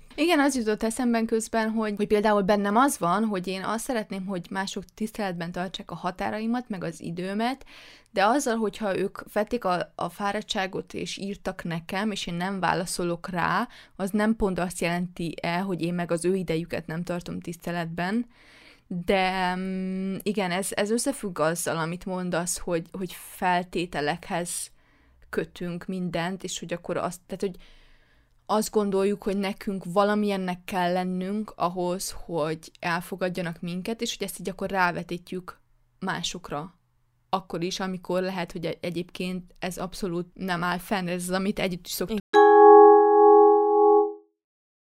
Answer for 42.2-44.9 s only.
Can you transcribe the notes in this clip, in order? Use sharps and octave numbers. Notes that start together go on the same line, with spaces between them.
E4 G#4 G5 G#5 C#6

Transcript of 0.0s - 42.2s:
Igen, az jutott eszemben közben, hogy, hogy például bennem az van, hogy én azt szeretném, hogy mások tiszteletben tartsák a határaimat, meg az időmet, de azzal, hogyha ők vették a, a fáradtságot és írtak nekem, és én nem válaszolok rá, az nem pont azt jelenti el, hogy én meg az ő idejüket nem tartom tiszteletben, de mm, igen, ez, ez összefügg azzal, amit mondasz, hogy, hogy feltételekhez kötünk mindent, és hogy akkor azt, tehát hogy azt gondoljuk, hogy nekünk valamilyennek kell lennünk ahhoz, hogy elfogadjanak minket, és hogy ezt így akkor rávetítjük másokra. Akkor is, amikor lehet, hogy egyébként ez abszolút nem áll fenn, ez az, amit együtt is szoktunk